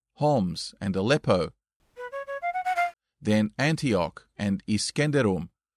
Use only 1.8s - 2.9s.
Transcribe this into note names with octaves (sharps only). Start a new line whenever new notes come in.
B4
C#5
C#5
F5
F#5
F#5
F5